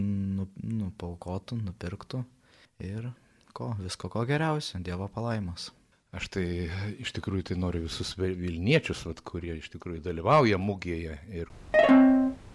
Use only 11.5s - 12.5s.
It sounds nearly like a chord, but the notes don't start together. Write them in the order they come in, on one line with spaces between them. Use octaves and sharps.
D#5 E5 C#5 C4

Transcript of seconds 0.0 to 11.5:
nu, nu, paukotų, nupirktų ir ko, visko ko geriausio, Dievo palaimas. Aš tai iš tikrųjų tai noriu visus Vilniečius, vat, kurie iš tikrųjų dalyvauja mūgėje ir